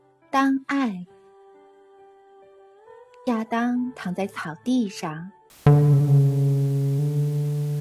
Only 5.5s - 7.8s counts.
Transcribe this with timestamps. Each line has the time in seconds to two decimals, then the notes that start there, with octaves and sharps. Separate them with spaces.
5.66 D3
5.93 C#3
6.01 D3
6.07 C#3
6.99 D3